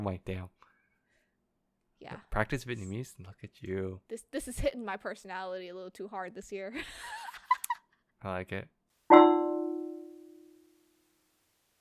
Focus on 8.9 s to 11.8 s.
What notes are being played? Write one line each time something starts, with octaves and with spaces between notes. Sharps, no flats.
D#4 F4 D5 F#5 C6 E6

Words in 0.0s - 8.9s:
I'm like, damn. Yeah. Practice Vietnamese. and Look at you. This this is hitting my personality a little too hard this year. I like it.